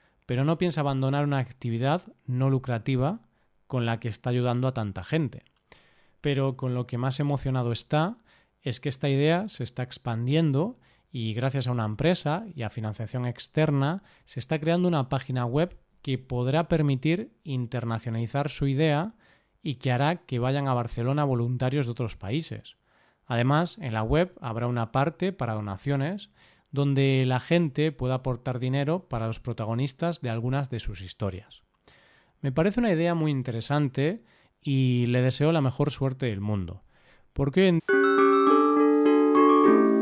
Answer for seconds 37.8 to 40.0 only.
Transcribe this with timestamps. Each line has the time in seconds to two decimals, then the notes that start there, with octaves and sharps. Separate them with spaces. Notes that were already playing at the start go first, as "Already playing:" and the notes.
37.89 C#4 G4 F#6
38.04 E6
38.18 C#4 G4 D6
38.33 E6
38.47 D4 A4 D6
38.77 D4 A4
39.06 D4 F#4 A4
39.35 D4 F#4 A4 C#6
39.49 D6
39.64 A3 C#4 E4 G4